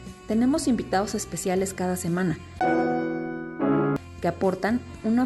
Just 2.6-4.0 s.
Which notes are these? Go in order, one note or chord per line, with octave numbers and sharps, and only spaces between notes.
E3 B3 F#4 C#5 F#5
D3 G#3 C#4 E4 G#4